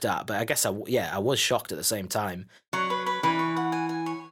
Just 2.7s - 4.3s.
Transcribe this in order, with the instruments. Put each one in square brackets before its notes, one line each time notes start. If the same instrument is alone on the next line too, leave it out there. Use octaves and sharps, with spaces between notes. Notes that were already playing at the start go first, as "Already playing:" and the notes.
[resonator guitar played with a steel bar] F#3 [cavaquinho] C#6
[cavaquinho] B4
B4
[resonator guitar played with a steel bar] E3 [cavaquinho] B4
[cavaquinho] C#6
F#5
G#5
G#5
C#5